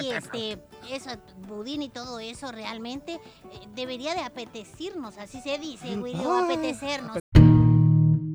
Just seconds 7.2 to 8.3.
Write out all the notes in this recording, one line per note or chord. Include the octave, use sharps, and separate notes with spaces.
A#2 D#3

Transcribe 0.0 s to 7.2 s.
este eso budín y todo eso realmente eh, debería de apetecernos, así se dice, Willy, o Ah, apetecernos.